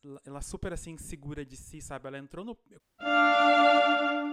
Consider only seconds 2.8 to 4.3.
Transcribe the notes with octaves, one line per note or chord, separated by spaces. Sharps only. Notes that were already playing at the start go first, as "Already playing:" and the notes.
D4 F5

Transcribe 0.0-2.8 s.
ela super assim, segura de si, sabe? Ela entrou no.